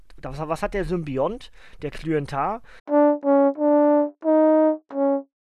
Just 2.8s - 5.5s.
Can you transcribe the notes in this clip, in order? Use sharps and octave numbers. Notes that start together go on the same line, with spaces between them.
D4
C#4
D4
D#4
C#4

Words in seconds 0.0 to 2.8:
was, was, hat der Symbiont, der Klientar,